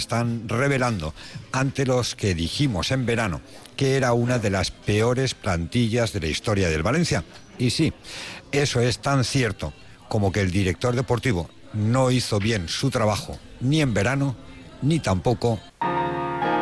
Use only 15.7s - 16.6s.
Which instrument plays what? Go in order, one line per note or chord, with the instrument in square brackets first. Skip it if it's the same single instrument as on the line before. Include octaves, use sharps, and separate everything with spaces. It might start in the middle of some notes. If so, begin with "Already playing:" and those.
[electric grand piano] D#2 C#3 F3 [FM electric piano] A#5
[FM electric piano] A#5
[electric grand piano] F3 A#3 D#4 [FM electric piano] G#5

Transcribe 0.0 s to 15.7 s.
están revelando ante los que dijimos en verano que era una de las peores plantillas de la historia del Valencia. Y sí, eso es tan cierto como que el director deportivo no hizo bien su trabajo ni en verano ni tampoco